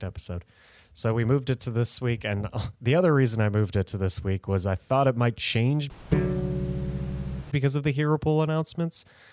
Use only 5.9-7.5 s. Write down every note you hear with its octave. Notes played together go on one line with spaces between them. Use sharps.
C2 D3 F#3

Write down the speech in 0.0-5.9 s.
episode. So we moved it to this week, and the other reason I moved it to this week was I thought it might change